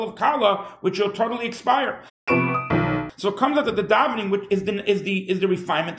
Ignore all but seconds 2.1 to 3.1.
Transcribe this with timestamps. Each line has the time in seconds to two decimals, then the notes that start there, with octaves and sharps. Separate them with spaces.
2.28 C3 F3 B3 C#6 D7 E7
2.54 D#6
2.70 B1 D#3 F3